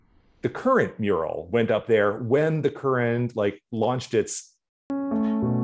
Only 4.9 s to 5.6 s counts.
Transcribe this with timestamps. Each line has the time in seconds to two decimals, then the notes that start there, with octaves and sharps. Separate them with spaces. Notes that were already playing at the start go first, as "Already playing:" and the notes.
Already playing: C#4
5.11 A3
5.42 B2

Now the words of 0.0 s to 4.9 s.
the current mural went up there when the current like launched its